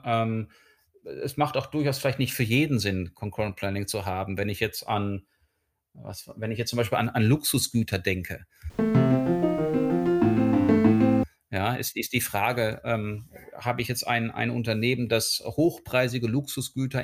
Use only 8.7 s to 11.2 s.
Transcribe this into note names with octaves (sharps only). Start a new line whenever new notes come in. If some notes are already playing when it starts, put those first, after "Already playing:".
A3
C3
C4
F3
D#4
D#3
C4
F3
F4
A2
C4
G2
A3
A2
C4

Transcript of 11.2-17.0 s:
ja, ist, ist die Frage, ähm, habe ich jetzt ein, ein Unternehmen, das hochpreisige Luxusgüter